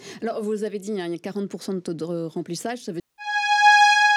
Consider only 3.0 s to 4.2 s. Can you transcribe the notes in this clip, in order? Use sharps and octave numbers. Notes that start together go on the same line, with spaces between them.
G#5